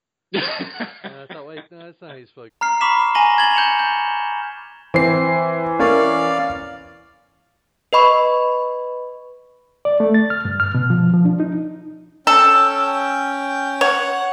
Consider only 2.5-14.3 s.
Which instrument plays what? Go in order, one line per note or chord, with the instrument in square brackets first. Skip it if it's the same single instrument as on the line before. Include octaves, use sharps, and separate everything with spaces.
[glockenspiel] A#5 F6 C7
A#5 B5 C#6 D6 B6 E7
G#5 A#5 A#6 D#7 F#7 G7
G#6 A6 F#7 G7
G6 C#7 E7 F7
G6
[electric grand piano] E3 C7 [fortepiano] C4
[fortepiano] C#4 A#4 [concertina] D5 F5
[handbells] B4 D#5 B5 C#6
[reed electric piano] D5
A3
A6
F6
G2
F6
B2
F3
F3
D4
D#4
[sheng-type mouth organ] C#4 G5 [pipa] A4
[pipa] C#5 [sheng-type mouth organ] F#5